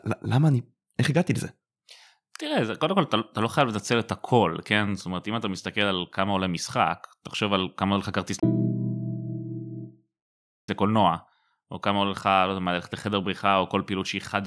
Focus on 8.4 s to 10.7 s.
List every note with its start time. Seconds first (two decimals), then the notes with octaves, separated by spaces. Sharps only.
8.43 B2 E3 G3 D#4 E4